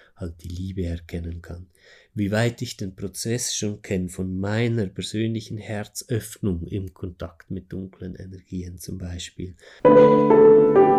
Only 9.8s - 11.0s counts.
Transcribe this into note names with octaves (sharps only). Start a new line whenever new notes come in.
D3 A3 B4
A4
G4